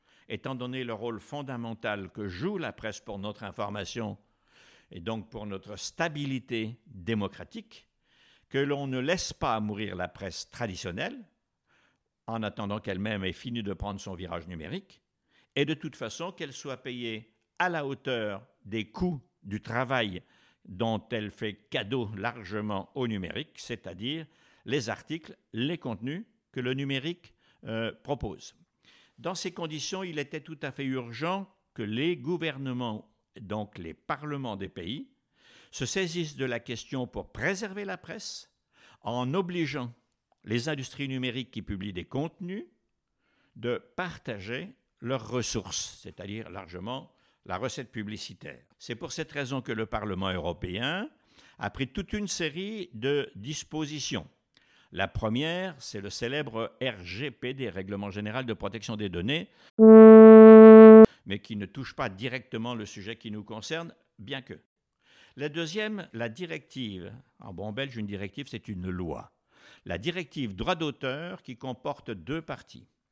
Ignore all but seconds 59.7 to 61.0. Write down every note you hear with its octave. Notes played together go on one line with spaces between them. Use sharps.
A3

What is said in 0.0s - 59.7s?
étant donné le rôle fondamental que joue la presse pour notre information et donc pour notre stabilité démocratique, que l'on ne laisse pas mourir la presse traditionnelle, en attendant qu'elle-même ait fini de prendre son virage numérique, et de toute façon qu'elle soit payée à la hauteur des coûts du travail dont elle fait cadeau largement au numérique, c'est-à-dire les articles, les contenus que le numérique euh, propose. Dans ces conditions, il était tout à fait urgent que les gouvernements, donc les parlements des pays, se saisissent de la question pour préserver la presse en obligeant les industries numériques qui publient des contenus de partager leurs ressources, c'est-à-dire largement la recette publicitaire. C'est pour cette raison que le Parlement européen a pris toute une série de dispositions. La première, c'est le célèbre RGPD, Règlement général de protection des données,